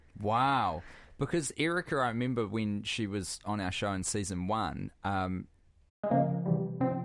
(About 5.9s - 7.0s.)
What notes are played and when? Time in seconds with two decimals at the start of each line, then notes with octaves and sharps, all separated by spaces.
6.03 G#3
6.10 C#3 F3 A#3
6.46 C3 E3 G3
6.80 C3 C4
6.84 F3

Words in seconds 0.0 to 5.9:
Wow. Because Erica, I remember when she was on our show in season one, um,